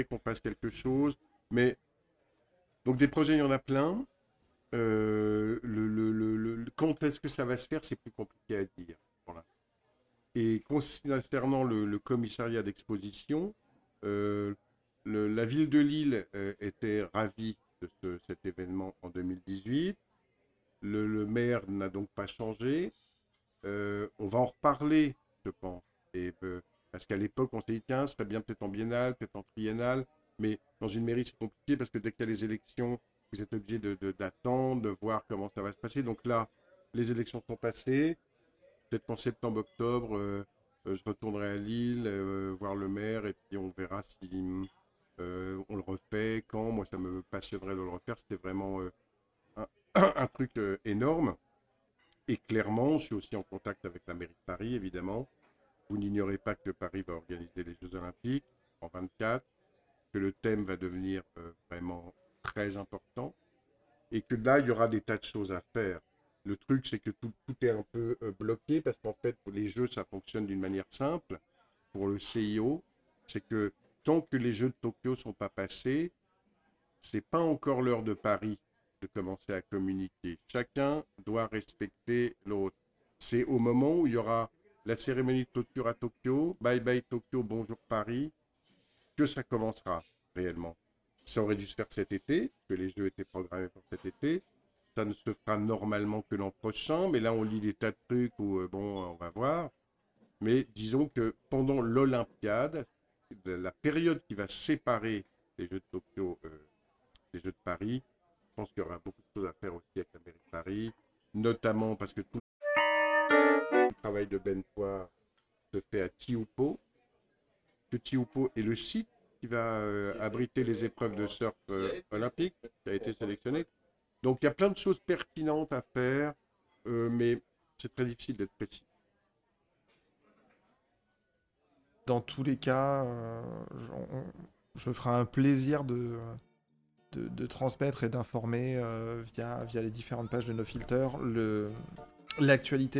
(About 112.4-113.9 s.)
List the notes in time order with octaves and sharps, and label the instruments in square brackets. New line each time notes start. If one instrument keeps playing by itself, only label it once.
[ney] D5
[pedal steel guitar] D#4 A#5 B5
[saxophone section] C#4 D4 A4 [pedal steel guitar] A#4 D#5
[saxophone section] B3 D4 F#4 [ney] D5